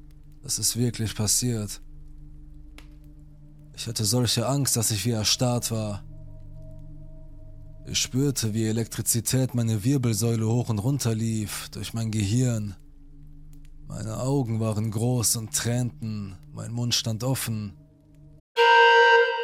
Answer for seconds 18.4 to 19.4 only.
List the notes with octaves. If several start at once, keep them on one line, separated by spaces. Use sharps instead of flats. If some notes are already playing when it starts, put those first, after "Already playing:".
A#4 C5 A#5 B5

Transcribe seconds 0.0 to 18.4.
Das ist wirklich passiert. Ich hatte solche Angst, dass ich wie erstarrt war. Ich spürte, wie Elektrizität meine Wirbelsäule hoch und runter lief, durch mein Gehirn. Meine Augen waren groß und tränten, mein Mund stand offen.